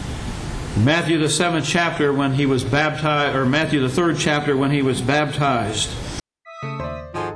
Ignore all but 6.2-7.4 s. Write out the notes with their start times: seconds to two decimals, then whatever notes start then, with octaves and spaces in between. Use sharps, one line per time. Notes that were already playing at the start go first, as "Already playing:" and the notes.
6.45 E5 D#6 B6
6.63 C#3 A3
6.80 D#2 C5 D5
7.14 G#1 F3 D#4 F#4 G#4 A4 G#5 C6